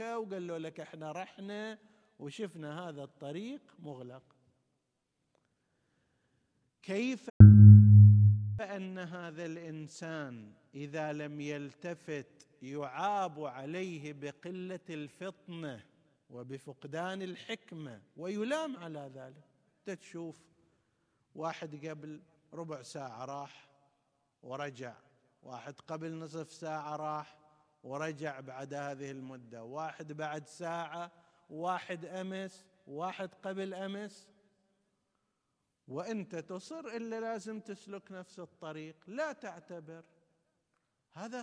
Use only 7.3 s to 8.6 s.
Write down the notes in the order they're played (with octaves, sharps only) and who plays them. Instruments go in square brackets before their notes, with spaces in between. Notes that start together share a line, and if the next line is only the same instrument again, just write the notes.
[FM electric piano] G#2